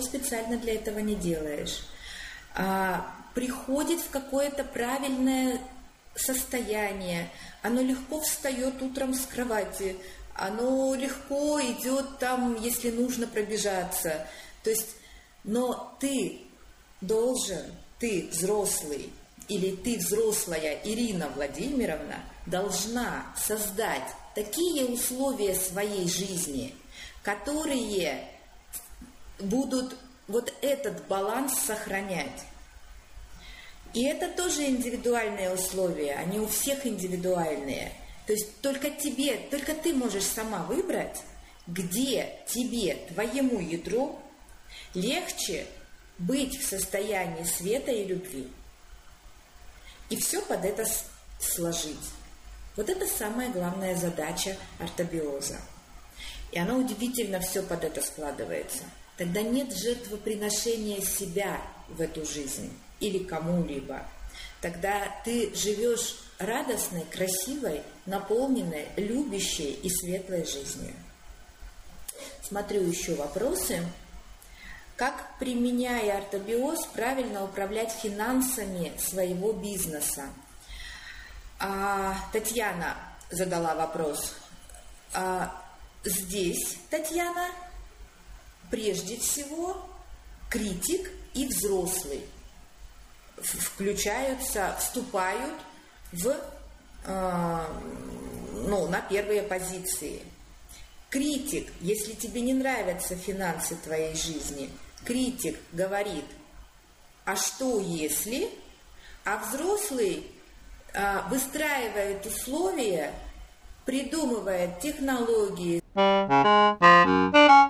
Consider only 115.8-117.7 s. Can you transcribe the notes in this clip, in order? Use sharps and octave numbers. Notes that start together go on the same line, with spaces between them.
G3
C#3
G#3
F3
F#2
D4
C#4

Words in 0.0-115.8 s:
специально для этого не делаешь. А, приходит в какое-то правильное состояние, оно легко встает утром с кровати, оно легко идет там, если нужно пробежаться. То есть, но ты должен, ты взрослый, или ты взрослая Ирина Владимировна должна создать такие условия своей жизни, которые будут вот этот баланс сохранять. И это тоже индивидуальные условия, они у всех индивидуальные. То есть только тебе, только ты можешь сама выбрать, где тебе, твоему ядру, легче быть в состоянии света и любви. И все под это сложить. Вот это самая главная задача ортобиоза. И она удивительно все под это складывается. Тогда нет жертвоприношения себя в эту жизнь или кому-либо. Тогда ты живешь радостной, красивой, наполненной, любящей и светлой жизнью. Смотрю еще вопросы. Как, применяя ортобиоз, правильно управлять финансами своего бизнеса? А, Татьяна задала вопрос. А, здесь, Татьяна, прежде всего критик и взрослый включаются, вступают в, э, ну, на первые позиции. Критик, если тебе не нравятся финансы твоей жизни, критик говорит, а что если? А взрослый а, выстраивает условия, придумывает технологии,